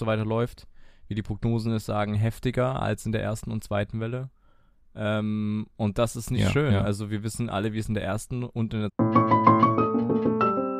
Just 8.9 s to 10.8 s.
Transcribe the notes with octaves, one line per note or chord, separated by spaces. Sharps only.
A2
A2 C#6
A2 B5
A2 C6
A2 C#6
A3 D#6
A#2
A3
A3
G3 E6
C4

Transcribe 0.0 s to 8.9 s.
so weiterläuft, wie die Prognosen es sagen, heftiger als in der ersten und zweiten Welle. Ähm, und das ist nicht ja, schön. Ja. Also wir wissen alle, wie es in der ersten und in der